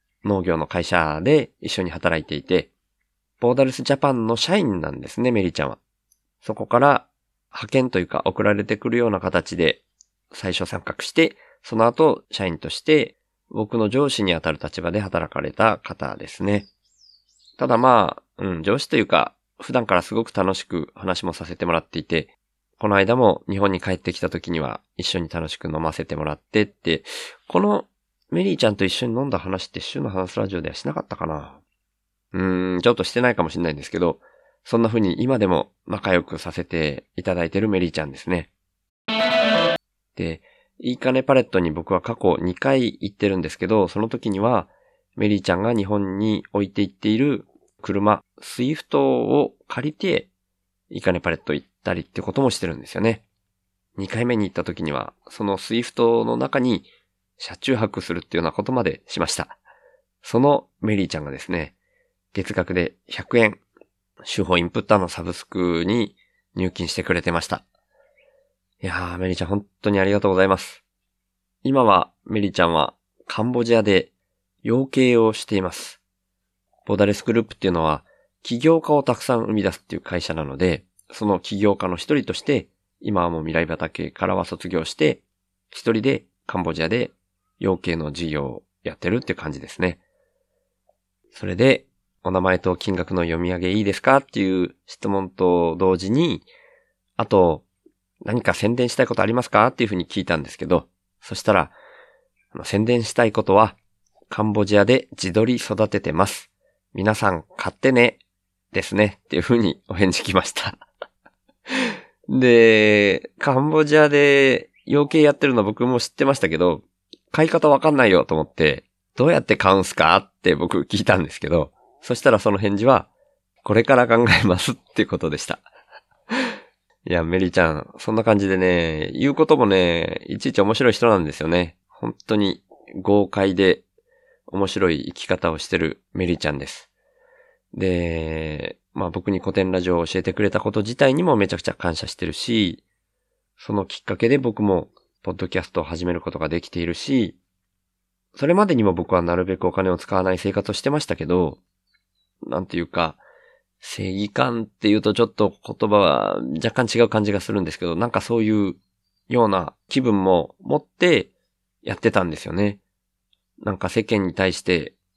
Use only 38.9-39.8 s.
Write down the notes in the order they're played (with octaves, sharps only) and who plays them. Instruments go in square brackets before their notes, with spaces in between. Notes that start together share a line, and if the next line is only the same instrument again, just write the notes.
[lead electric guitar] A3
[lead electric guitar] B3 [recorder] E5
[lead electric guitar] B3 [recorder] E5
[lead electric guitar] A3 [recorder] D5
[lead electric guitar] E3 [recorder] C5